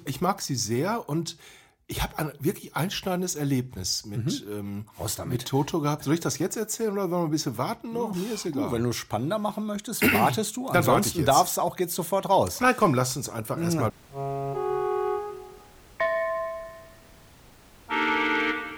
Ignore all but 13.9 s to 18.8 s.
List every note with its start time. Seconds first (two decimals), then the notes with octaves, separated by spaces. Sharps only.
14.10 C#3
14.54 F#4 G#4
16.00 E5 C6 A6 A#6 C#7
17.90 A#3 D4 D#4 G4 A4 A#4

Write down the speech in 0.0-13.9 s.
ich mag sie sehr und ich habe ein wirklich einschneidendes Erlebnis mit, ähm, Raus damit. mit Toto gehabt. Soll ich das jetzt erzählen oder wollen wir ein bisschen warten noch? Mir ist egal. Du, wenn du spannender machen möchtest, wartest du. ich Ansonsten darfst du auch jetzt sofort raus. Nein, komm, lasst uns einfach erstmal